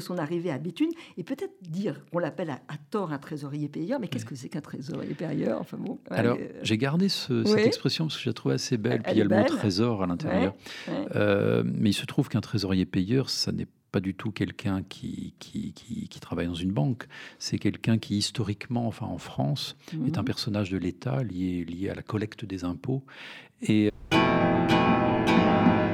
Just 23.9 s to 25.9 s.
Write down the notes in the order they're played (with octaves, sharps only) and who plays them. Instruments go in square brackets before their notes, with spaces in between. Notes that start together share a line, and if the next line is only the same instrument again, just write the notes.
[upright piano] F2 [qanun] B2 A3 E4 B4
[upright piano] E2
F2
F2
[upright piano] F2 [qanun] B2 A3 E4 B4
[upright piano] F2
G#2
A2
[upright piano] F2 [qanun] B2 A3 E4 B4
[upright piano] G#2
F2
G#2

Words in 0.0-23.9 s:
son arrivée à Béthune et peut-être dire qu'on l'appelle à, tort un trésorier payeur, mais qu'est-ce que c'est qu'un trésorier payeur? Enfin bon, Alors, j'ai gardé cette expression parce que je la trouve assez belle, puis il y a le mot trésor à l'intérieur. Euh, mais il se trouve qu'un trésorier payeur, ça n'est pas du tout quelqu'un qui, qui, qui, travaille dans une banque. C'est quelqu'un qui, historiquement, enfin en France, mhm. est un personnage de l'État lié, lié à la collecte des impôts. Et